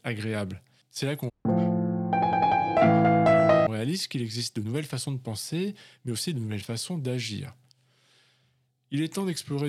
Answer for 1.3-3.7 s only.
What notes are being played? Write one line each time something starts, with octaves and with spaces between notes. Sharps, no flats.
A2 F3
G5
G#5
G5
G#5
G5
E5
A2 E3 F5
F5
E5
D#5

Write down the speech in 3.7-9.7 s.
réalise qu'il existe de nouvelles façons de penser, mais aussi de nouvelles façons d'agir. Il est temps d'explorer